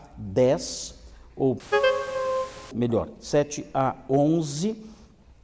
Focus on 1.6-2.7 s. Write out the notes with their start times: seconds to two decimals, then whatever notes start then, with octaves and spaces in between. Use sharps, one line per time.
1.72 G#4 C#5
1.83 C5
2.14 C5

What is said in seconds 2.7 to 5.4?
melhor, 7 a 11.